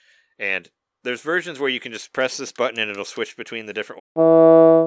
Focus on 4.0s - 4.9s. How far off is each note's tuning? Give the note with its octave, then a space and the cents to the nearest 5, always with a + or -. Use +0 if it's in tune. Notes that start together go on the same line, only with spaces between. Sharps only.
E3 -20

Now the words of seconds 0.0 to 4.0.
And there's versions where you can just press this button and it'll switch between the different